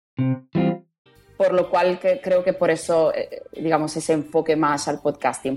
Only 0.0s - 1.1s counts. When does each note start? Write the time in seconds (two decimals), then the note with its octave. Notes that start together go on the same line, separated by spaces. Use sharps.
0.19 C3
0.55 E3 G3 C4 F4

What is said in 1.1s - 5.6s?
por lo cual que, creo que por eso, eh, digamos, ese enfoque más al podcasting.